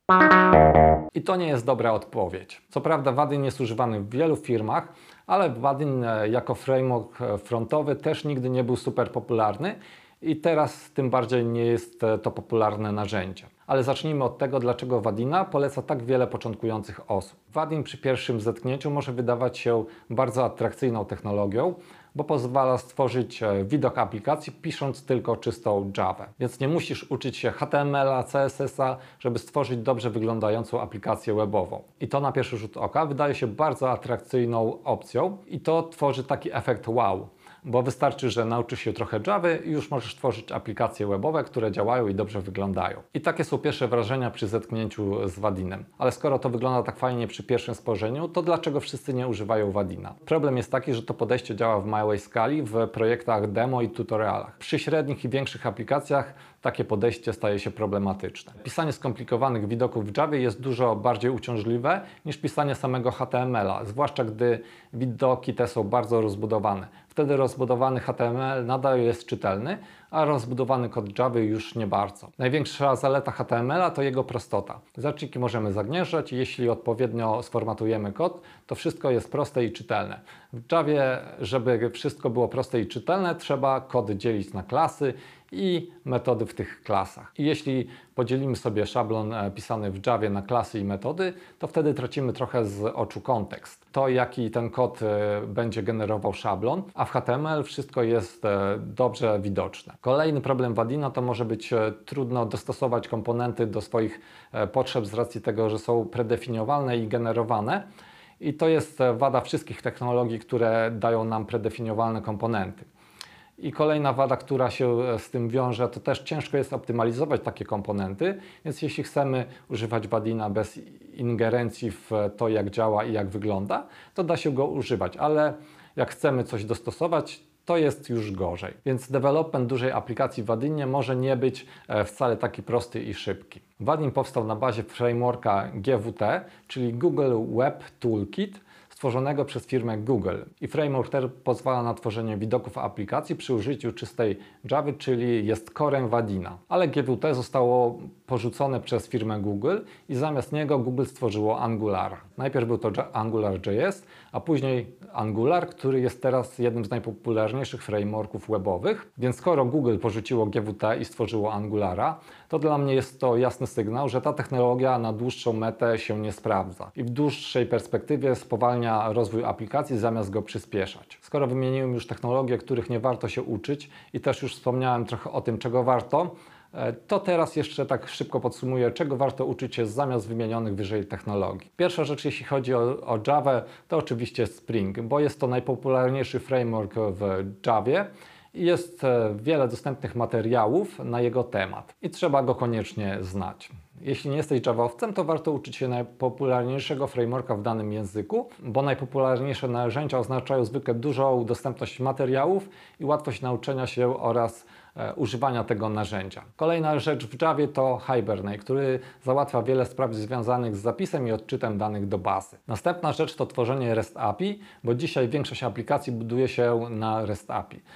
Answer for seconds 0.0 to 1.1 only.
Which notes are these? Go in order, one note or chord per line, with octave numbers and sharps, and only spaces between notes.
F#3
D#4
F#3
D#2
D#2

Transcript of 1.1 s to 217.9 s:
I to nie jest dobra odpowiedź. Co prawda, Wadin jest używany w wielu firmach, ale Wadin e, jako framework frontowy też nigdy nie był super popularny i teraz tym bardziej nie jest to popularne narzędzie. Ale zacznijmy od tego, dlaczego Wadina poleca tak wiele początkujących osób. Wadin przy pierwszym zetknięciu może wydawać się bardzo atrakcyjną technologią, bo pozwala stworzyć e, widok aplikacji pisząc tylko czystą Java. Więc nie musisz uczyć się HTML-a, CSS-a, żeby stworzyć dobrze wyglądającą aplikację webową. I to na pierwszy rzut oka wydaje się bardzo atrakcyjną opcją i to tworzy taki efekt wow bo wystarczy, że nauczysz się trochę Java i już możesz tworzyć aplikacje webowe, które działają i dobrze wyglądają. I takie są pierwsze wrażenia przy zetknięciu z Wadinem. Ale skoro to wygląda tak fajnie przy pierwszym spojrzeniu, to dlaczego wszyscy nie używają Wadina? Problem jest taki, że to podejście działa w małej skali w projektach demo i tutorialach. Przy średnich i większych aplikacjach takie podejście staje się problematyczne. Pisanie skomplikowanych widoków w Java jest dużo bardziej uciążliwe niż pisanie samego HTML-a, zwłaszcza gdy widoki te są bardzo rozbudowane. Wtedy rozbudowany HTML nadal jest czytelny, a rozbudowany kod Java już nie bardzo. Największa zaleta HTML-a to jego prostota. Zaczniki możemy zagnieżdżać jeśli odpowiednio sformatujemy kod, to wszystko jest proste i czytelne. W Javie, żeby wszystko było proste i czytelne, trzeba kod dzielić na klasy i metody w tych klasach. I jeśli podzielimy sobie szablon e, pisany w Javie na klasy i metody, to wtedy tracimy trochę z oczu kontekst. To, jaki ten kod e, będzie generował szablon, a w HTML wszystko jest e, dobrze widoczne. Kolejny problem Wadina to może być trudno dostosować komponenty do swoich potrzeb z racji tego, że są predefiniowalne i generowane. I to jest wada wszystkich technologii, które dają nam predefiniowalne komponenty. I kolejna wada, która się z tym wiąże, to też ciężko jest optymalizować takie komponenty, więc jeśli chcemy używać Wadina bez ingerencji w to, jak działa i jak wygląda, to da się go używać, ale jak chcemy coś dostosować, to jest już gorzej. Więc development dużej aplikacji w Wadinie może nie być e, wcale taki prosty i szybki. Wadin powstał na bazie frameworka GWT, czyli Google Web Toolkit, stworzonego przez firmę Google. I framework ten pozwala na tworzenie widoków aplikacji przy użyciu czystej Java, czyli jest corem Wadina. Ale GWT zostało porzucone przez firmę Google i zamiast niego Google stworzyło Angular. Najpierw był to AngularJS, a później Angular, który jest teraz jednym z najpopularniejszych frameworków webowych. Więc skoro Google porzuciło GWT i stworzyło Angulara, to dla mnie jest to jasny sygnał, że ta technologia na dłuższą metę się nie sprawdza i w dłuższej perspektywie spowalnia rozwój aplikacji zamiast go przyspieszać. Skoro wymieniłem już technologie, których nie warto się uczyć i też już wspomniałem trochę o tym, czego warto, e, to teraz jeszcze tak szybko podsumuję, czego warto uczyć się zamiast wymienionych wyżej technologii. Pierwsza rzecz, jeśli chodzi o, o Java, to oczywiście Spring, bo jest to najpopularniejszy framework w Javie jest e, wiele dostępnych materiałów na jego temat i trzeba go koniecznie znać. Jeśli nie jesteś Javowcem, to warto uczyć się najpopularniejszego frameworka w danym języku, bo najpopularniejsze narzędzia oznaczają zwykle dużą dostępność materiałów i łatwość nauczenia się oraz e, używania tego narzędzia. Kolejna rzecz w Javie to Hibernate, który załatwia wiele spraw związanych z zapisem i odczytem danych do bazy. Następna rzecz to tworzenie REST API, bo dzisiaj większość aplikacji buduje się na REST API.